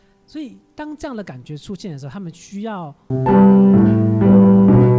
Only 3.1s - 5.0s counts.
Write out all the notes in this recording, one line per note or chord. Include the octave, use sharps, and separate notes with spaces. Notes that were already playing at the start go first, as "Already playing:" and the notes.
Already playing: C3
G3 B3 A5
A2
G3 B3
B2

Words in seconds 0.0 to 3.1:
所以，当这样的感觉出现的时候，他们需要